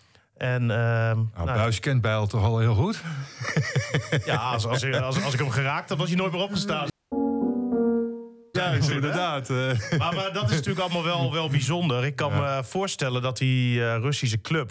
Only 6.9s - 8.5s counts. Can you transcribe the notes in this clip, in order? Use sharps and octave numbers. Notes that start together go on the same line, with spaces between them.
A#3 C#4
G3 B3
A#3